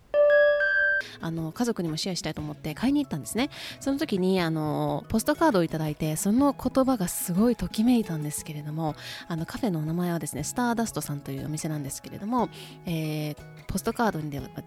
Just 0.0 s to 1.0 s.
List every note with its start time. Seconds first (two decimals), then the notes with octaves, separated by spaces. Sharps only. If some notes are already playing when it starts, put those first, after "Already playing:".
0.14 D5
0.30 G#6
0.60 G6